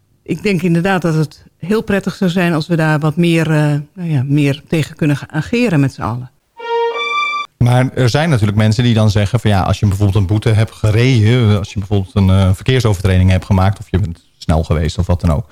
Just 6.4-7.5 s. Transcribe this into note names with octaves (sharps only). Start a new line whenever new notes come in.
A#4
D6